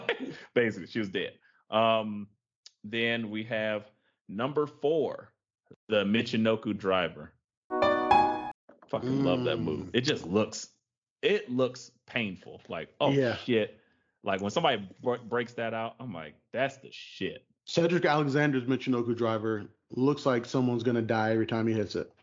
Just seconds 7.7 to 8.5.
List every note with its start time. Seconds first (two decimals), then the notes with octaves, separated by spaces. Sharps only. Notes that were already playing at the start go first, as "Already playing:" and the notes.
Already playing: B3 D#4 F#4
7.82 D5
8.11 G#5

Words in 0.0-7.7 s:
Basically, she was dead. Um, then we have number four, the Michinoku driver.